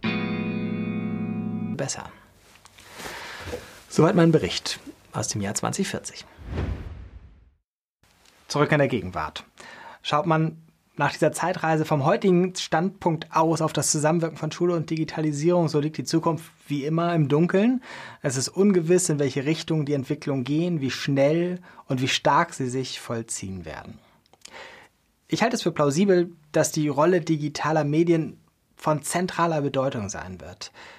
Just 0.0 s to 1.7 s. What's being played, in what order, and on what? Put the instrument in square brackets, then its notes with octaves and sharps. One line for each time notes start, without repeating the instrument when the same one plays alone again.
[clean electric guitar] A2 F3 G#3 B3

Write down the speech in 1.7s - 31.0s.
besser. Soweit mein Bericht aus dem Jahr 2040. Zurück in der Gegenwart. Schaut man nach dieser Zeitreise vom heutigen Standpunkt aus auf das Zusammenwirken von Schule und Digitalisierung, so liegt die Zukunft wie immer im Dunkeln. Es ist ungewiss, in welche Richtung die Entwicklung gehen, wie schnell und wie stark sie sich vollziehen werden. Ich halte es für plausibel, dass die Rolle digitaler Medien von zentraler Bedeutung sein wird.